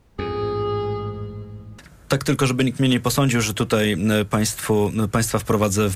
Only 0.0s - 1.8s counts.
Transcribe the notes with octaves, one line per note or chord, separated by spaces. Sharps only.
A1 F2 G#2 G#4